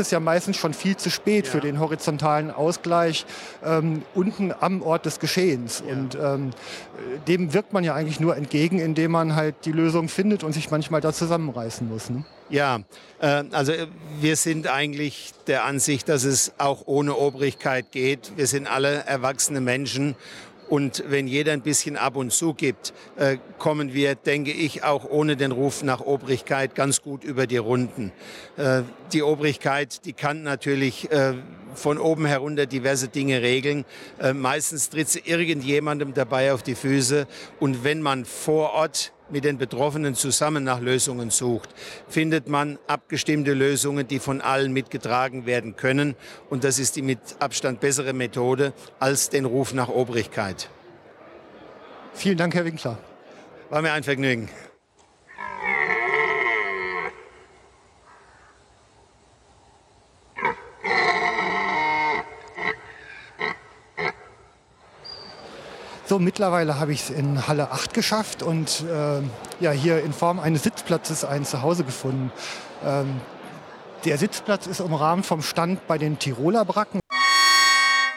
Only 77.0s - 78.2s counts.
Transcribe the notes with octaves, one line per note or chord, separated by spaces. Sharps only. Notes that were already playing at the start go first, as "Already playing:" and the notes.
C4 D#5 A#5 C#6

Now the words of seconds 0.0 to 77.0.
es ja meistens schon viel zu spät ja. für den horizontalen Ausgleich ähm, unten am Ort des Geschehens. Ja. Und ähm, dem wirkt man ja eigentlich nur entgegen, indem man halt die Lösung findet und sich manchmal da zusammenreißen muss. Ne? Ja, äh, also wir sind eigentlich der Ansicht, dass es auch ohne Obrigkeit geht. Wir sind alle erwachsene Menschen und wenn jeder ein bisschen ab und zu gibt, äh, kommen wir, denke ich, auch ohne den Ruf nach Obrigkeit ganz gut über die Runden. Äh, die Obrigkeit, die kann natürlich äh, von oben herunter diverse Dinge regeln. Äh, meistens tritt sie irgendjemandem dabei auf die Füße. Und wenn man vor Ort mit den Betroffenen zusammen nach Lösungen sucht, findet man abgestimmte Lösungen, die von allen mitgetragen werden können. Und das ist die mit Abstand bessere Methode als den Ruf nach Obrigkeit. Vielen Dank, Herr Winkler. War mir ein Vergnügen. So, mittlerweile habe ich es in Halle 8 geschafft und äh, ja, hier in Form eines Sitzplatzes ein Zuhause gefunden. Ähm, der Sitzplatz ist umrahmt vom Stand bei den Tiroler Bracken.